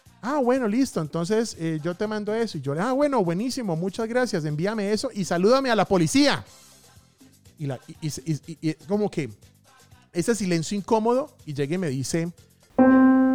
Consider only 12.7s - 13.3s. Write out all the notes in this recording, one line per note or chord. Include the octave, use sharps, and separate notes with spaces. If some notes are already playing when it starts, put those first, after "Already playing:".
C4